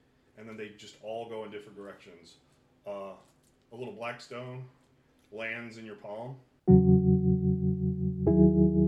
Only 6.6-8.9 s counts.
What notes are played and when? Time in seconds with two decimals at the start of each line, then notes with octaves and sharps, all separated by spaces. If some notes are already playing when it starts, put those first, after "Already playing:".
6.68 E2 C#3 F#3 F#4
8.27 D#2 D#3 F#3 E4 G#4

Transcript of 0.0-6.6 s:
and then they just all go in different directions. Uh, a little black stone lands in your palm.